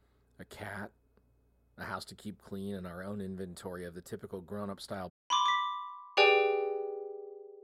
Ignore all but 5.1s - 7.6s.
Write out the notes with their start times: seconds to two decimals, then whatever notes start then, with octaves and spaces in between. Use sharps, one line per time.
5.30 B5 C6 D6
5.46 D6 B6
6.17 G4 G#4 B4 D5 G5 G#5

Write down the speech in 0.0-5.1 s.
a cat, a house to keep clean, and our own inventory of the typical grown up style